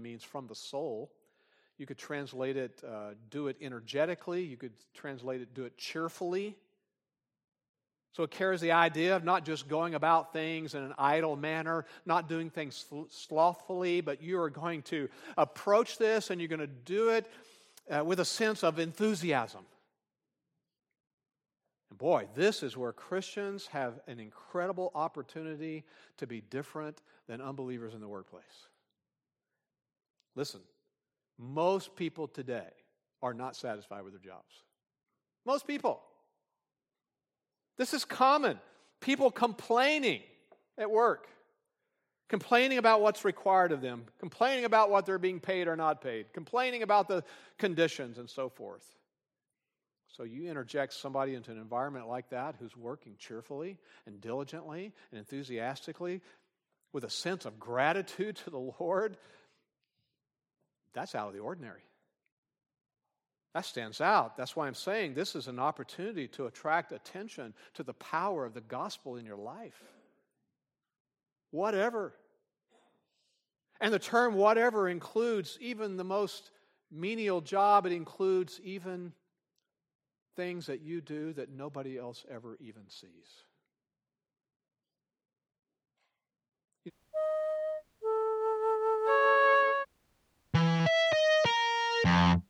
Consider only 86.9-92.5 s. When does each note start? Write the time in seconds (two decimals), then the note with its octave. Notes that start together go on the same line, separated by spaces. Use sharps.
87.14 D#5
88.02 A4
89.08 C#5
90.54 E3
90.86 E5
91.13 D#5
91.45 A#4
92.05 F2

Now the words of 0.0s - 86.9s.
means from the soul. You could translate it, uh, do it energetically. You could translate it, do it cheerfully. So it carries the idea of not just going about things in an idle manner, not doing things slothfully, but you are going to approach this and you're going to do it uh, with a sense of enthusiasm. And boy, this is where Christians have an incredible opportunity to be different than unbelievers in the workplace. Listen, most people today are not satisfied with their jobs. Most people. This is common. People complaining at work, complaining about what's required of them, complaining about what they're being paid or not paid, complaining about the conditions and so forth. So you interject somebody into an environment like that who's working cheerfully and diligently and enthusiastically with a sense of gratitude to the Lord that's out of the ordinary. That stands out. That's why I'm saying this is an opportunity to attract attention to the power of the gospel in your life. Whatever. And the term whatever includes even the most menial job, it includes even things that you do that nobody else ever even sees. You